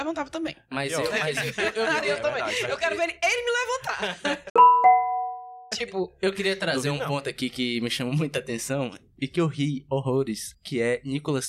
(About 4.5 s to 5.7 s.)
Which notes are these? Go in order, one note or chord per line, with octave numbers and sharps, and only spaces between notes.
A#4 B5
F#5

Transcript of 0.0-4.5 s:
levantava também. Mas Eu- eu, mas eu, eu, eu, Eu, é também. eu quero ver ele, ele me levantar.